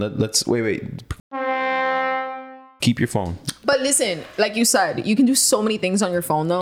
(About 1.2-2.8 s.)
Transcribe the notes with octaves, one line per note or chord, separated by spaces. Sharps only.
C4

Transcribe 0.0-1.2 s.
Let, let's, wait, wait.